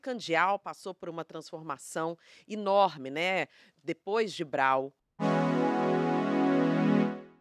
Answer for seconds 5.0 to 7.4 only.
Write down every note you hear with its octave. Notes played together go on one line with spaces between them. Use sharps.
E3 G#3 B3 C#4 F#4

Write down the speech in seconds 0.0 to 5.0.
candial passou por uma transformação enorme, né? Depois de Brau,